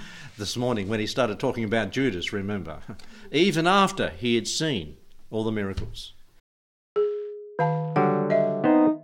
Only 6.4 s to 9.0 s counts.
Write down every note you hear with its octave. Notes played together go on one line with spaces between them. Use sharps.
G#4
D#3 F5 A5
D3 F#3 G3 F#5
D#5 E5
B3 C4 D#4 C5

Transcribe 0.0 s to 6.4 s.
this morning when he started talking about Judas, remember. Even after he had seen all the miracles,